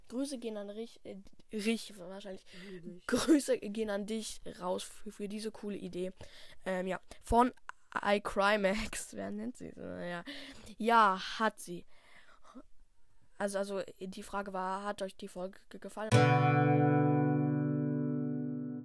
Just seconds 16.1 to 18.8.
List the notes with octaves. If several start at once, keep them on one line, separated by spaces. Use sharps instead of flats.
B2 D3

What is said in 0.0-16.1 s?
Grüße gehen an Rich, äh, Rich wahrscheinlich. Richtig. Grüße gehen an dich raus für, für diese coole Idee. Ähm, ja, von iCrymax. Wer nennt sie? Ja, ja hat sie. Also, also die Frage war, hat euch die Folge gefallen?